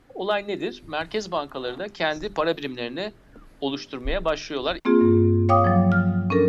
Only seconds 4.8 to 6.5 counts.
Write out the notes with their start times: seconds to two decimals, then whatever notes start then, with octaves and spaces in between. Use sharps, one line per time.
4.85 A#3 C4 F4 G#4
5.01 G2
5.49 C#5 F5 G5 D6 D#6
5.64 F3 F#3
5.92 F6
6.30 C#4 D4 A4 A#4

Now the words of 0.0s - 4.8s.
Olay nedir? Merkez bankaları da kendi para birimlerini oluşturmaya başlıyorlar.